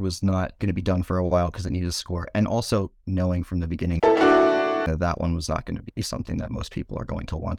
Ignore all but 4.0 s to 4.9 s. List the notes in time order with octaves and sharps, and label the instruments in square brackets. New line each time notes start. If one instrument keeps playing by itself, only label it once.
[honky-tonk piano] E4 A4
E4
D4 F#4